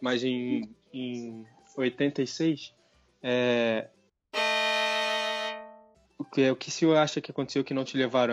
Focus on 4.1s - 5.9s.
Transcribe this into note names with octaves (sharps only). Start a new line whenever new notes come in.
A3 D#5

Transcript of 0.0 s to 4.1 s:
Mas em, em 86, é,